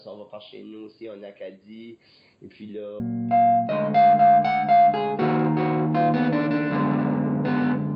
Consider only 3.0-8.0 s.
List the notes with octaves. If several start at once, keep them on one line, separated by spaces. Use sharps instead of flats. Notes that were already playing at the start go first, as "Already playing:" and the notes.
Already playing: A#2 F#3 A#3
F5
D2 D3 G#3 D#5
F5
F5
F#5
F5
G#4
D#2 D#3 A#3 F#4
F#4
F4
B3
D4
D4
F#2 D3 G#3 B3
B3